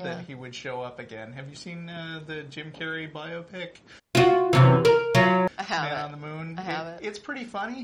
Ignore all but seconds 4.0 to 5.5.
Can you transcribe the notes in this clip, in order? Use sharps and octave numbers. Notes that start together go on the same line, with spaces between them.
F4 F#4
F#2 C3 E3
A#4
F#3 F4